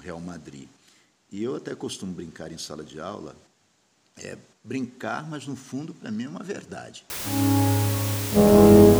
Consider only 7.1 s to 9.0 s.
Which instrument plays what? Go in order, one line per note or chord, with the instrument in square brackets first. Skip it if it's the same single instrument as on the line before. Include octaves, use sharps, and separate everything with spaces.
[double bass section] G#2 C#4
[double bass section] F1 G2 [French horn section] E2 G#3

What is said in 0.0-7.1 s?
Real Madrid. E eu até costumo brincar em sala de aula é, brincar, mas no fundo para mim é uma verdade,